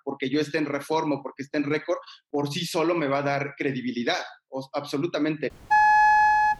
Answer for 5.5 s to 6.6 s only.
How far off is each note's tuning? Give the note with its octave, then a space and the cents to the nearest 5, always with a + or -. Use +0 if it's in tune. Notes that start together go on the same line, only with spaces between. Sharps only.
G#5 +40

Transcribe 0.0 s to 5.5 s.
porque yo esté en reforma, porque esté en récord, por sí solo me va a dar credibilidad, absolutamente